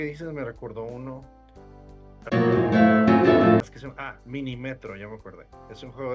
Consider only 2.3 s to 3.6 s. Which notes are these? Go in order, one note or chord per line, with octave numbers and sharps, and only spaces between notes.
B2 F3 F#3 A#3 C#5
E2 G#2
A3 E4 C5 E5 F5
F#3 C4 C#4 F4 F#4
D#2 B3 D4 F4 A4 E5
A2 F3 F4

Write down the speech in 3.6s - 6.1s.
es que es un, ah, Minimetro, ya me acordé. Es un juego